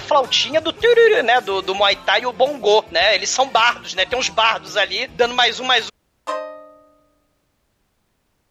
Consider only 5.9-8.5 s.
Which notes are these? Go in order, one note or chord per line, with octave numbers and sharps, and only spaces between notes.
D4 C5 D#5